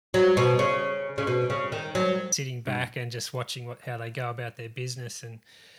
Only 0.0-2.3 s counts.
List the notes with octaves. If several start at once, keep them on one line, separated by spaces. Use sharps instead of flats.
F#3
B2
C#3
C#3
B2
C#3
D#3
F#3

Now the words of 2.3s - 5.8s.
sitting back and just watching what how they go about their business and